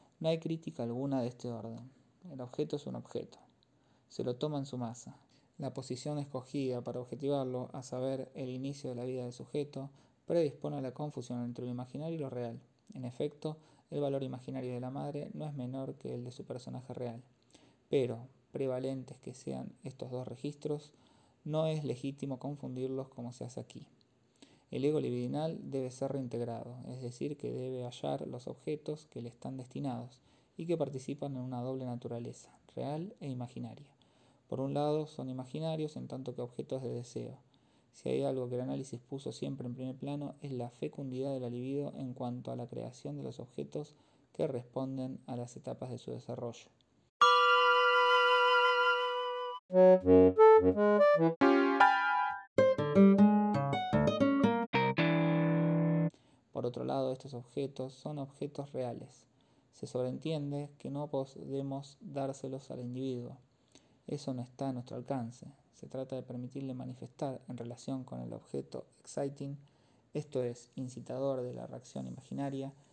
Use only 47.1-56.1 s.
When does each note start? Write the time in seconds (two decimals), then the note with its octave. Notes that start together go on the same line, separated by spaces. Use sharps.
47.21 B4 B5 D6 F6
49.72 F#3
50.03 F#2
50.38 A4
50.59 F#2
50.74 G#3
50.99 D5
51.17 E3
51.41 C#4 F4 G4
51.80 G5 G#5 B5 F6 G6 A6
52.58 C5
52.78 D3
52.95 G3
53.18 G#3
53.54 C#3
53.73 F#5
53.93 D2
54.07 D#5
54.20 C#4
54.43 A#3
54.74 C2 A#4
54.98 E3 D4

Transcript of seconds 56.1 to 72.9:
Por otro lado, estos objetos son objetos reales. Se sobreentiende que no podemos dárselos al individuo. Eso no está a nuestro alcance. Se trata de permitirle manifestar en relación con el objeto exciting, esto es, incitador de la reacción imaginaria,